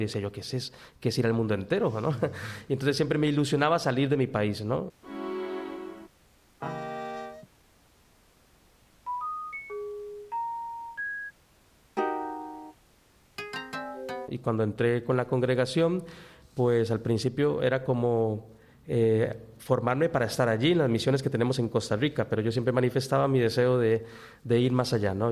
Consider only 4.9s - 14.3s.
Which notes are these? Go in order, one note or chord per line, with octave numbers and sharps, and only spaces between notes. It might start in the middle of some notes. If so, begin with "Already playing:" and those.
F#3 G#3 C#4 E4 F#4
C#3 E3 A#3 G4 D#5
B5
D#6
C#7
G#4
A#5
G#6
D#4 F#4 G4 A#4
G#4
C4 A#5
C4 D5 E5 G#5 E6
G4 C5
B3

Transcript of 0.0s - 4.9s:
Y decía yo, ¿qué es, qué es ir al mundo entero, ¿no? Y entonces siempre me ilusionaba salir de mi país, ¿no?